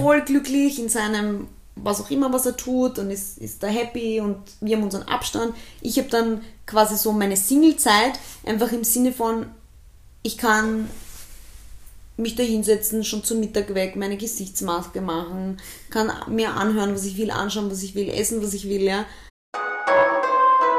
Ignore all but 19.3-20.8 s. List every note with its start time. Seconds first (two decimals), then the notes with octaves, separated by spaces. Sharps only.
19.54 G#4 F#5
19.87 D#3 G3 E4 C#5
20.01 G3
20.23 C5
20.61 E4 B4